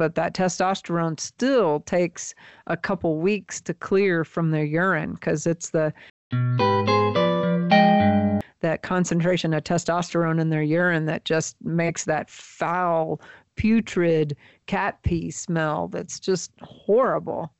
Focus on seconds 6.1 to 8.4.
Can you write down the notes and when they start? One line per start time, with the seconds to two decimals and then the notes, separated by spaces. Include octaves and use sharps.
6.32 B2
6.59 G#2 G4 B4
6.87 B3 G#4 C5
7.15 F3 B4 D5
7.43 F3
7.71 G#3 D#5 G5
8.00 G2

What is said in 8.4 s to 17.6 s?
that concentration of testosterone in their urine that just makes that foul putrid cat pee smell that's just horrible.